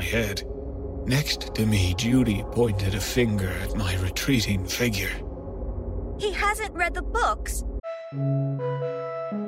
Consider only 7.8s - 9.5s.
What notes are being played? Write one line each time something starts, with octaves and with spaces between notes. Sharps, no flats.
E5
C#3
B4
E5
G#3